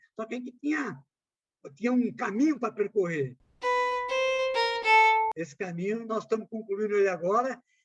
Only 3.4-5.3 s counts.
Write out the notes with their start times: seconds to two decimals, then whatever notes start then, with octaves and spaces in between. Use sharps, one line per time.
3.62 B4
4.09 C5
4.54 A#4
4.84 A4